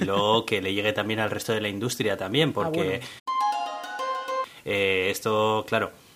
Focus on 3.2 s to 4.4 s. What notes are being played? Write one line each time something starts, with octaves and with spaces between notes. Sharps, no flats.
C6
G#5
F5
D#5
F#5
C5
F#5
C5